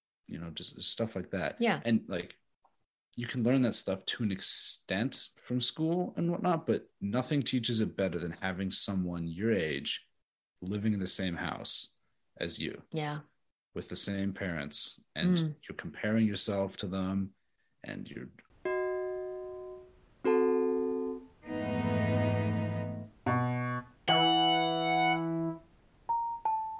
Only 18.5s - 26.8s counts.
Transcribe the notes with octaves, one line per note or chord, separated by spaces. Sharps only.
F#4 D#5
C4 F#4 A4 A5
F2 G#2 E3 A3 B3 D#4
B2
E3 F#5
A#5
A5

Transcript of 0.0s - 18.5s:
you know, just stuff like that. Yeah. and like you can learn that stuff to an extent from school and whatnot, but nothing teaches it better than having someone your age living in the same house as you Yeah. With the same parents and Mm. you're comparing yourself to them and you're